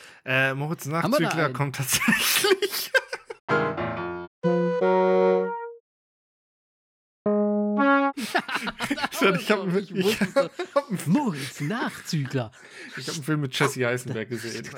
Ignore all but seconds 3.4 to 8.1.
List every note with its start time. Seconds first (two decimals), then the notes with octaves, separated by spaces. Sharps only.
3.49 G2 C3 D#3 G#3 F6
3.77 A1 E2
3.96 F2
4.44 F3 B4
4.81 F#3 A#4
7.26 G#3
7.78 C#4